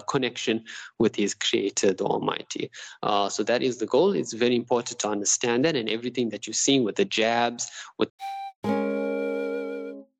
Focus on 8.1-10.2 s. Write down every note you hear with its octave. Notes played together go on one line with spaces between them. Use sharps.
G5
G#3 C#4 A#4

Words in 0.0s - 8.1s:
connection with his creator, the Almighty. Uh, so that is the goal. It's very important to understand that, and everything that you're seeing with the jabs, with